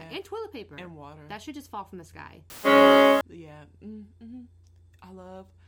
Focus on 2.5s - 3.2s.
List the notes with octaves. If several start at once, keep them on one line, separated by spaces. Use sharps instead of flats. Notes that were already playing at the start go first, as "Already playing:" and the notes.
G#2 F#3 G#3 C#4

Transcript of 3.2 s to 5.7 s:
yeah. Mm-hmm. I love,